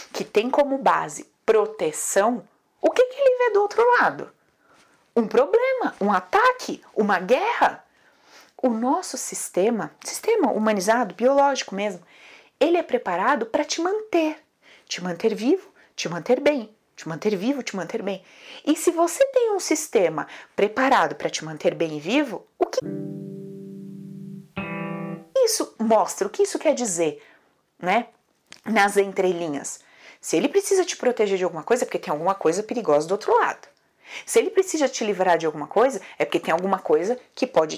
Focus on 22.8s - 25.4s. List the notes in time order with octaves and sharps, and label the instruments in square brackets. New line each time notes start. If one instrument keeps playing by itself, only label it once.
[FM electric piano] D3 E3 G3
[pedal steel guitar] E3 F3 G3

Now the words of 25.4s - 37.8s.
isso mostra? O que isso quer dizer, né? Nas entrelinhas. Se ele precisa te proteger de alguma coisa, é porque tem alguma coisa perigosa do outro lado. Se ele precisa te livrar de alguma coisa, é porque tem alguma coisa que pode